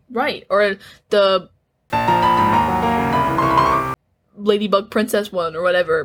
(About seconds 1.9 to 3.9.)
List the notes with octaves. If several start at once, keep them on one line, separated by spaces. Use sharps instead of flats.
A#1 A5
F3 A#5
A#1 B5
G#2 B5
D#2 A#5
F#3
A#3 A#5
C#3
C2 B5
E3
C6
C2 C#6
B5
C3 C6
C#6
D6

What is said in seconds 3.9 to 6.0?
Ladybug Princess one or whatever.